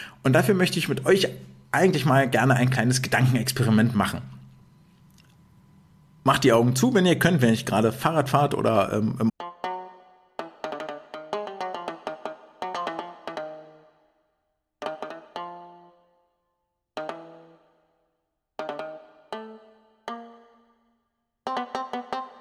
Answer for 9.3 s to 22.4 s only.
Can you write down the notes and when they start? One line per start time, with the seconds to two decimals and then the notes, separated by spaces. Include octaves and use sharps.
9.40 F3
9.64 F#3
10.39 E3
10.64 D#3
10.72 D3
10.80 D#3
10.89 D3
11.14 D#3
11.33 G#3
11.47 G3
11.61 F#3
11.74 F3
11.88 E3
12.07 D#3
12.25 D#3
12.62 F#3
12.75 F3
12.87 E3
12.99 F3
13.27 E3
13.37 D#3
14.82 D3
14.86 D#3
15.02 D#3
15.10 E3
15.36 F3
16.97 D#3
17.09 E3
18.59 D#3
18.69 D3
18.79 D#3
19.32 A3
20.08 A#3
21.47 C4
21.57 B3
21.75 C4
21.93 B3
22.13 C4